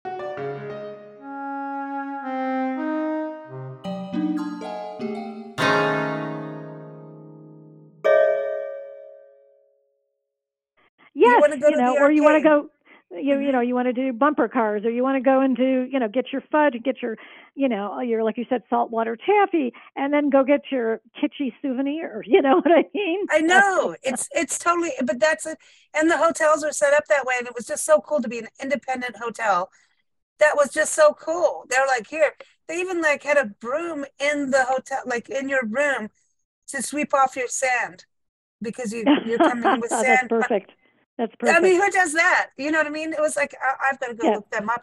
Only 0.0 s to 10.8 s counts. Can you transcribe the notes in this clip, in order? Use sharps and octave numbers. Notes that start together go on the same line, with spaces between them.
F#4
D5
C#3
G#3
D#5
C#4
C4
D#4
C3
F#3 D5 G5 D#6 F#7
F#3 A#3 D4 D#4
A5 C6 D#6 F6 G#6
A4 D#5 E5 F#5 G#5
A3 A#3 G4 G#4
F5 G5
D#3 F3 G#3 A3 C#4 D#4
G#4 C#5 D#5 E5